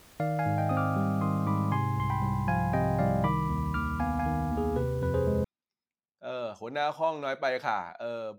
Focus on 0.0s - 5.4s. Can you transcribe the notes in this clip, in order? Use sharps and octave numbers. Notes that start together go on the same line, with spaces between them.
D#3 D5 F5
F5 G#5
G#2
D#5 G5
C4 D#6
D6 F6
G3
D#3 C6 D#6
G#2 B5 D6
C3 G#5 C6
C2 C6
G5 B5
C2
F3 F5 G#5
C3 D#5 G5
C2 D5 F5
D#3 B5 D6
D#2
D#2 D6 F6
B3 F5 G#5
F5 G#5
D#3
D#2
G#4
C3 G4 B4
F2 B4
G#4 C5
G#3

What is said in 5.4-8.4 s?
เออ หัวหน้าห้องน้อยไปค่ะ เออ